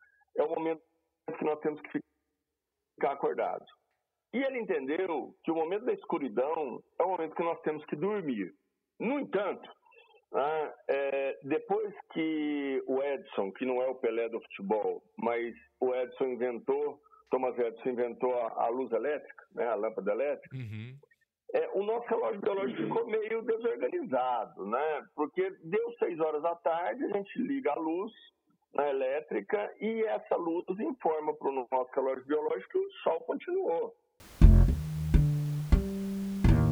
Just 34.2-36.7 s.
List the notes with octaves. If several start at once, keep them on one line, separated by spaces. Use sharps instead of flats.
F1 A3
D#2
D3
G3
A1 D#2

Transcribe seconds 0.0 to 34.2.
é o momento que nós temos que ficar acordados. E ele entendeu que o momento da escuridão é o momento que nós temos que dormir. No entanto, ah, é, depois que o Edson, que não é o Pelé do futebol, mas o Edson inventou, Thomas Edison inventou a, a luz elétrica, né, a lâmpada elétrica, uhum. é, o nosso relógio biológico ficou meio desorganizado, né? Porque deu seis horas da tarde, a gente liga a luz na elétrica e essa luz informa para o nosso relógio biológico que o sol continuou.